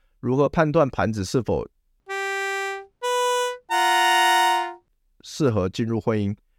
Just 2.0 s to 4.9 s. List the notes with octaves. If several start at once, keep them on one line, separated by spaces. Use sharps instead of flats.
G4
B4
F4 F#5 A#5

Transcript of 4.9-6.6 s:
适合进入婚姻？